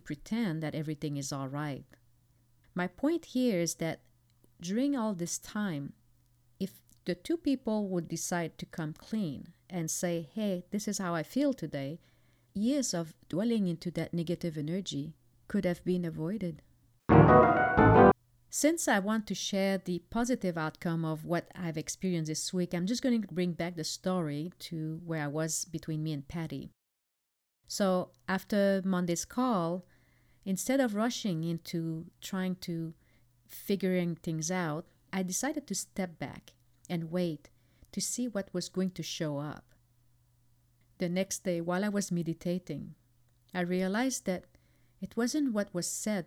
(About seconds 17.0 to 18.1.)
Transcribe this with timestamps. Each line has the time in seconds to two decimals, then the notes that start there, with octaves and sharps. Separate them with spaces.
17.09 D#2 A2 D3 F3 A#3 C4
17.28 B3 E4 F#4 B4 D#5
17.43 F5
17.57 F#5
17.77 A1 G#2 G#3 A4 F#5
17.94 G3 B3 F4 G4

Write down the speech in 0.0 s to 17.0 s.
pretend that everything is all right. My point here is that during all this time, if the two people would decide to come clean and say, hey, this is how I feel today, years of dwelling into that negative energy could have been avoided.